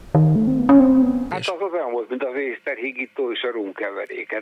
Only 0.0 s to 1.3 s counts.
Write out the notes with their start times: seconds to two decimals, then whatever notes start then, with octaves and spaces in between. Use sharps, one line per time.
0.15 D#3
0.36 A3
0.47 C4
0.58 B3
0.69 C#4
0.80 C4
1.02 B3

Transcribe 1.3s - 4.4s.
Hát az az olyan volt, mint az észter higító és a rum keveréke.